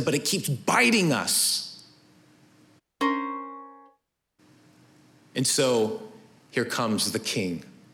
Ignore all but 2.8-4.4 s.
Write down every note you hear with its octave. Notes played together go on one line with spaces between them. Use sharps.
C#4 A#4 C5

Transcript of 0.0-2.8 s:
but it keeps biting us.